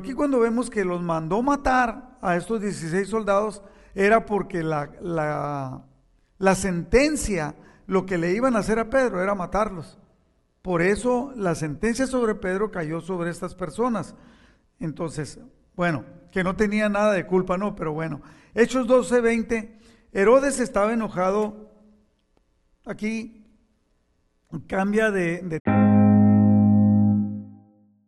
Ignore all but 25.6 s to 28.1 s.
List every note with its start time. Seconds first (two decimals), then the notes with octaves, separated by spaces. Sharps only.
25.67 G#2 C4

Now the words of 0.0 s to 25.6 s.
aquí cuando vemos que los mandó matar a estos 16 soldados, era porque la, la, la sentencia, lo que le iban a hacer a Pedro era matarlos. Por eso la sentencia sobre Pedro cayó sobre estas personas. Entonces, bueno, que no tenía nada de culpa, no, pero bueno. Hechos 12, 20 Herodes estaba enojado. Aquí cambia de,